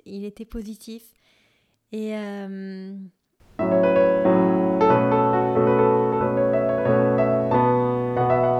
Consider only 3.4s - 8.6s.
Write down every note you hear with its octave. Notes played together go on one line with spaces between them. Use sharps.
A2 F#3 C#4 E5
C#5
B4
C#5
A2 F#3 C#4
A4
B2 A3 C#4 B4
A4
F#4
B2 A3 C#4 A4
B4
A4
A4
B2 A3 C#4 B4
C#5
E5
C#5
B4
B2 A3 C#4 C#5
E5
B2 B3 A5
B2 B3 F#5
E5
F#5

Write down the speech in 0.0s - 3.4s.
Il était positif. Et euh,